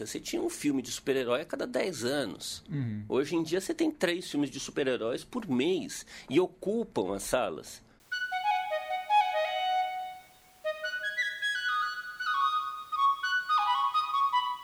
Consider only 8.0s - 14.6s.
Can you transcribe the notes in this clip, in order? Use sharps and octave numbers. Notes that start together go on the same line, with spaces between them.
F#6
F#5
G#5
F#5
D#5
F#5
G#5
F#5
D#5
F#5
D#5
F#6
G#6
B6
G#6
G#6
F#6
D#6
F#6
F#6
D#6
C#6
D#6
D#6
C#6
F#6
D#6
G#5
B5
C#6
D#6
C#6
B5